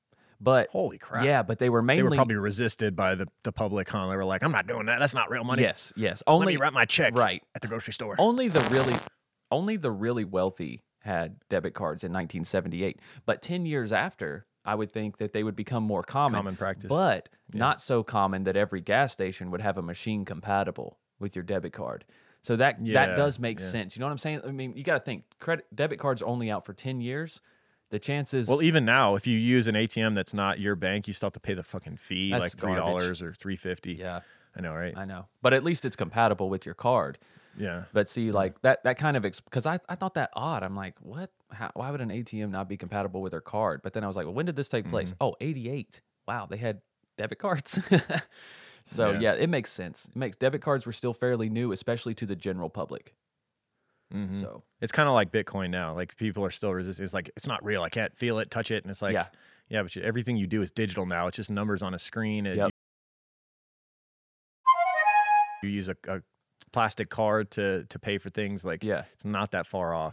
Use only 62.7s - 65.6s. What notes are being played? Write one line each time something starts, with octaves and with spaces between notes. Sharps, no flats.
C6
F5
F#5
D#5
G#5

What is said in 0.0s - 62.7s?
But Holy crap. Yeah, but they were mainly they were probably resisted by the, the public huh they were like i'm not doing that that's not real money yes, yes. let me write my check right. at the grocery store Only the really, only the really wealthy had debit cards in 1978. But 10 years after, I would think that they would become more common. Common practice. But not so common that every gas station would have a machine compatible with your debit card. So that Yeah, that does make yeah. sense. You know what I'm saying? I mean, you got to think credit debit cards only out for 10 years. The chances Well, even now, if you use an ATM that's not your bank, you still have to pay the fucking fee, like three garbage. dollars or three fifty. Yeah. I know, right? I know. But at least it's compatible with your card. yeah, But see, like that that kind of because I, I thought that odd. I'm like, what? How, why would an ATM not be compatible with their card? But then I was like, well, when did this take place? Mm-hmm. Oh, 88. Wow, they had debit cards. so Yeah. yeah. it makes sense. It makes debit cards were still fairly new, especially to the general public. Mm-hmm. So it's kind of like Bitcoin now. Like people are still resisting. It's like it's not real. I can't feel it, touch it, and it's like, Yeah. yeah, but you, everything you do is digital now. It's just numbers on a screen, and Yep.